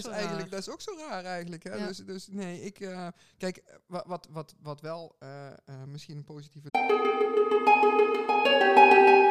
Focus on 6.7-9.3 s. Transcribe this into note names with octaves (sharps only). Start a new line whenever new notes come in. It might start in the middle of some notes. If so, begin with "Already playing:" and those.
G5
G#4
G#4
G#4
G#4
G#4
G#5
G#4
G#4
G#4
G#5
C#5
G4
G#5
G4
G#5